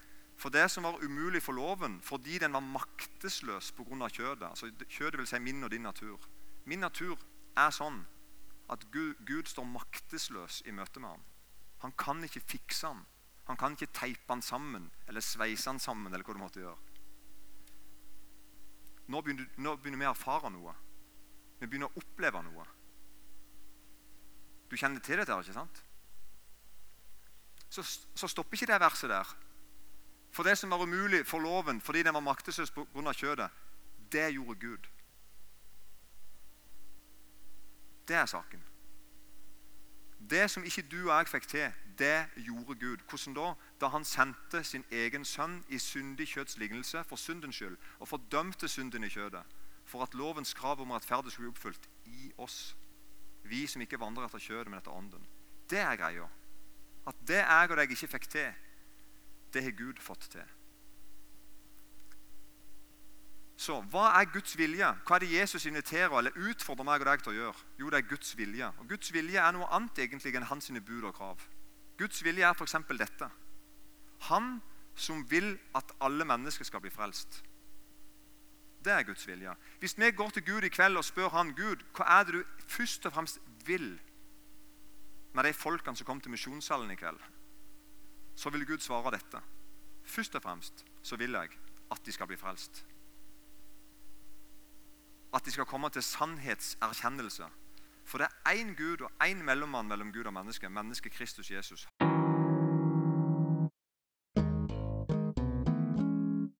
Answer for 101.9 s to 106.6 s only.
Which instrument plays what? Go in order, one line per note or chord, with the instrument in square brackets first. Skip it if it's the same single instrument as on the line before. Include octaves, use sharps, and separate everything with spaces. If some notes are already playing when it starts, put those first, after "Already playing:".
[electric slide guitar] D#3 E3 F#3 C#4
[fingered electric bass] D#2 D#3 G#3
G#1
D#3 G3 G#3
C2 B2
D#3 E3 A3 B3
E3 G#3 B3 C#4